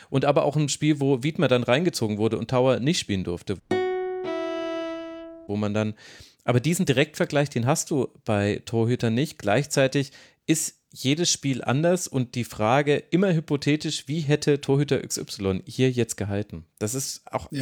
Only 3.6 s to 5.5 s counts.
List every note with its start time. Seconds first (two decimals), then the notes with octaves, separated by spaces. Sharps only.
3.71 F#4
4.24 E4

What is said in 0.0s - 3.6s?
Und aber auch ein Spiel, wo Wiedmer dann reingezogen wurde und Tower nicht spielen durfte,